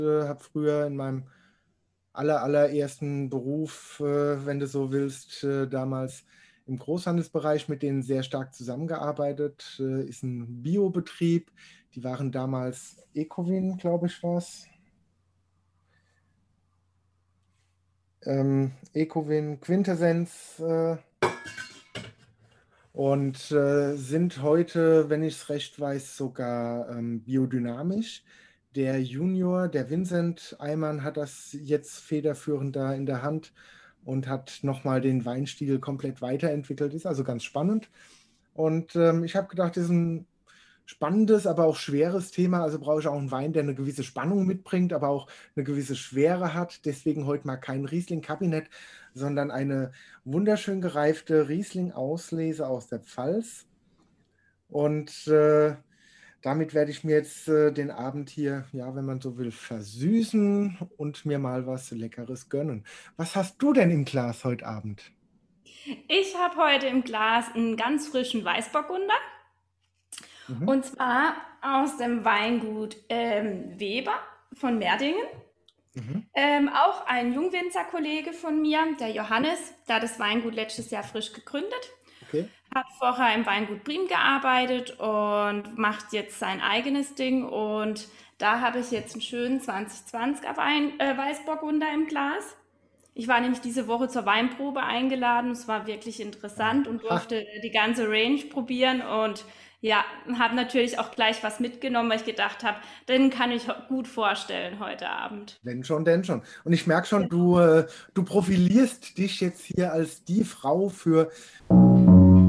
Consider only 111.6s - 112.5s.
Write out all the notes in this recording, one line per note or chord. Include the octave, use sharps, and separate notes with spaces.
B1
F#2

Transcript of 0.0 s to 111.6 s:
Äh, habe früher in meinem aller, allerersten Beruf, äh, wenn du so willst, äh, damals im Großhandelsbereich mit denen sehr stark zusammengearbeitet. Äh, ist ein Biobetrieb. Die waren damals Ecovin, glaube ich, was. ähm, Ecovin Quintessenz äh, und äh, sind heute, wenn ich es recht weiß, sogar ähm, biodynamisch. Der Junior, der Vincent Eimann, hat das jetzt federführend da in der Hand und hat nochmal den Weinstil komplett weiterentwickelt. Ist also ganz spannend. Und ähm, ich habe gedacht, das ist ein spannendes, aber auch schweres Thema. Also brauche ich auch einen Wein, der eine gewisse Spannung mitbringt, aber auch eine gewisse Schwere hat. Deswegen heute mal kein Riesling-Kabinett, sondern eine wunderschön gereifte Riesling-Auslese aus der Pfalz. Und äh, damit werde ich mir jetzt äh, den Abend hier, ja, wenn man so will, versüßen und mir mal was Leckeres gönnen. Was hast du denn im Glas heute Abend? Ich habe heute im Glas einen ganz frischen Weißburgunder. Mhm. Und zwar aus dem Weingut ähm, Weber von Merdingen. Mhm. Ähm, auch ein Jungwinzer-Kollege von mir, der Johannes, der hat das Weingut letztes Jahr frisch gegründet. Okay. Hat vorher im Weingut Prim gearbeitet und macht jetzt sein eigenes Ding. Und da habe ich jetzt einen schönen 2020er Wein, äh, Weißburgunder im Glas. Ich war nämlich diese Woche zur Weinprobe eingeladen. Es war wirklich interessant und durfte Ach. die ganze Range probieren. Und ja, habe natürlich auch gleich was mitgenommen, weil ich gedacht habe, den kann ich gut vorstellen heute Abend. Wenn schon, denn schon. Und ich merke schon, du, äh, du profilierst dich jetzt hier als die Frau für